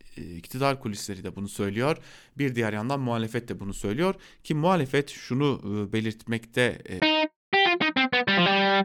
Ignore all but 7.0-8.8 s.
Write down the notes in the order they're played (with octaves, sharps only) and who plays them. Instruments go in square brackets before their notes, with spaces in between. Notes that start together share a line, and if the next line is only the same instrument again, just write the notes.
[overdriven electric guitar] D#4
G4
F4
D#4
C4
B3
G3
F3
G3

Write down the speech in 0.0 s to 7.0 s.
İktidar kulisleri de bunu söylüyor. Bir diğer yandan muhalefet de bunu söylüyor. Ki muhalefet şunu belirtmekte